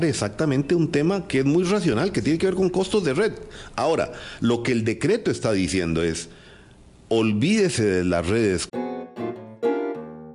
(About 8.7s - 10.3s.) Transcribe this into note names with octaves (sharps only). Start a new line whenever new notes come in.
F2 B3 F#4 G#4
F#2 A#2 A3 D4 D#4 F4
A2
C#4 D4 E4 F4 G4 A#4
D#2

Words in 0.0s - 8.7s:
exactamente un tema que es muy racional, que tiene que ver con costos de red. Ahora, lo que el decreto está diciendo es, olvídese de las redes